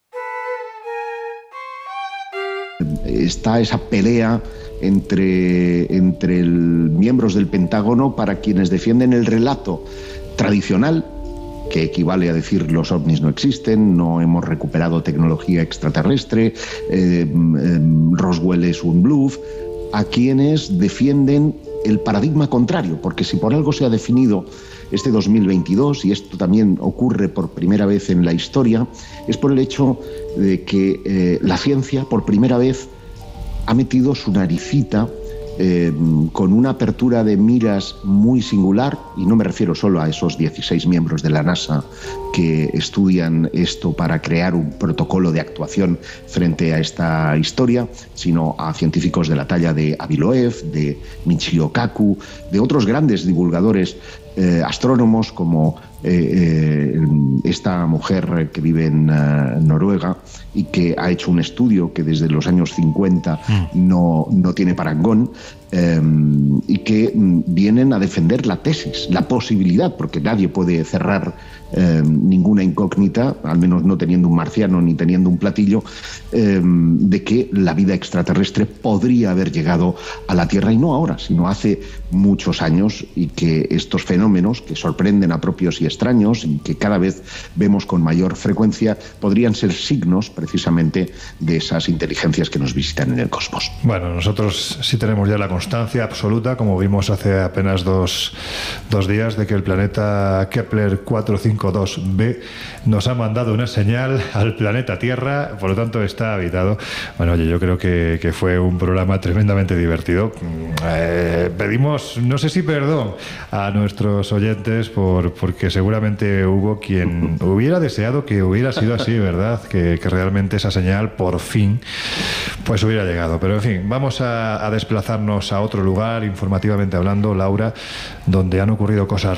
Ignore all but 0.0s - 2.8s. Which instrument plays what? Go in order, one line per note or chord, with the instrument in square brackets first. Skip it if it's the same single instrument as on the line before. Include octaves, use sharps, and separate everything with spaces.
[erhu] A4 [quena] B4
[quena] A#4 [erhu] G#5
[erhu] C5 [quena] C#6
[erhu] G5
[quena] G4 [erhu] F5